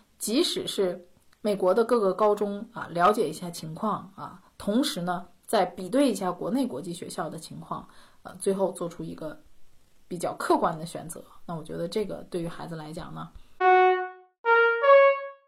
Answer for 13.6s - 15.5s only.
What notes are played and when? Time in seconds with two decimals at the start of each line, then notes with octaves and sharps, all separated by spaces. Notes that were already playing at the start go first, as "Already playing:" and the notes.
Already playing: F#4
14.45 A#4
14.83 C#5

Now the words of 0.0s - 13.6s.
即使是美国的各个高中啊，了解一下情况啊，同时呢，再比对一下国内国际学校的情况，呃，最后做出一个。比较客观的选择，那我觉得这个对于孩子来讲呢，